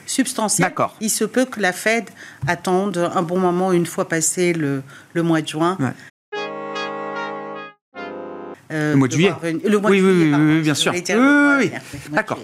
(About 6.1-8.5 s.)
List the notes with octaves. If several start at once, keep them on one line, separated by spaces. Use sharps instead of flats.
D#3 G#3 C#4 G#4
G#4
A#4
G#4
G2 F3 G#3 C4 F4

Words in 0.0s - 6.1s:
Substantiel. D'accord. Il se peut que la Fed attende un bon moment une fois passé le, le mois de juin. Euh,